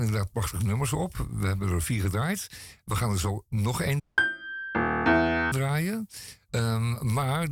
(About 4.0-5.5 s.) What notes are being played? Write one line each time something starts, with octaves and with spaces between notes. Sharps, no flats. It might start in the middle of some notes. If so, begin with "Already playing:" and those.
G6
D#1
E2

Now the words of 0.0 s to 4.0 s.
inderdaad prachtige nummers op. We hebben er vier gedraaid. We gaan er zo nog één